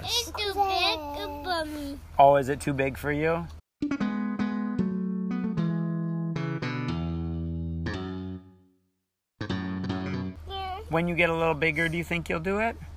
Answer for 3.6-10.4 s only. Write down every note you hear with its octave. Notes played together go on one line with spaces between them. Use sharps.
D4
C#4
G#3 B3
G#3 B3
F#3 A3
B3
A3
E3 G#3
C#3 E3
B2 D3
E2
G#2
F#2
G#2
F#2 A2
B2
F#2 A2
C#3
B2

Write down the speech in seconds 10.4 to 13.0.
Yeah. When you get a little bigger, do you think you'll do it?